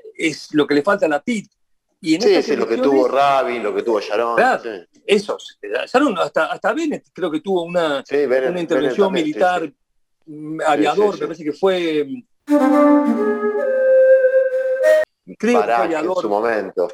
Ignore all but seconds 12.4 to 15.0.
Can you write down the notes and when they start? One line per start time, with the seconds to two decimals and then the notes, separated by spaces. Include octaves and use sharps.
12.49 D4
12.59 C4
12.71 D4
13.06 A#3
13.17 G#4
13.57 D5
13.62 C5
14.51 C5
14.82 D#5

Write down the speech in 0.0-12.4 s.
es lo que le falta a la PIT. Y en sí, sí, lo que tuvo Rabin, lo que tuvo Sharon. Claro, esos. Sharon, hasta, hasta Bennett creo que tuvo una, una intervención militar mm, aviador, me parece que fue